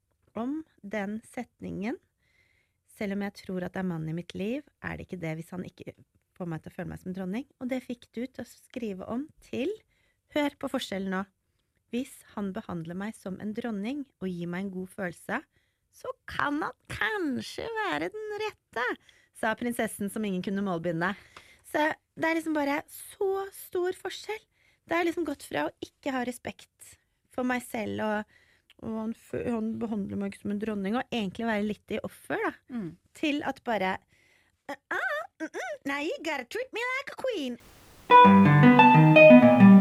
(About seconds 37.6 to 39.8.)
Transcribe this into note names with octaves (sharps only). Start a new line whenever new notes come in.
B4
G2
D3
B3
A5
D#3
D#5
B3
A#2
G3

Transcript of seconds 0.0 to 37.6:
om den setningen. Selv om jeg tror at det er mannen i mitt liv, er det ikke det hvis han ikke få meg til å føle meg som dronning, og det fikk du til å skrive om til Hør på forskjellen nå. Hvis han behandler meg som en dronning og gir meg en god følelse, så kan han kanskje være den rette, sa prinsessen som ingen kunne målbinde. Så det er liksom bare så stor forskjell. Det er liksom gått fra å ikke ha respekt for meg selv og, og han, han, behandler meg ikke som en dronning, og egentlig være litt i offer, da, mm. til at bare uh, uh, Now you gotta treat me like a queen.